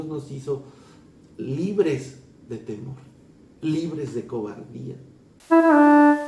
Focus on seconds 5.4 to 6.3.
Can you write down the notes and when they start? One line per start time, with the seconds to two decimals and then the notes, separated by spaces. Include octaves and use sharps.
5.51 E4
5.62 E4
5.73 D4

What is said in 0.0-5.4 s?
nos hizo libres de temor, libres de cobardía.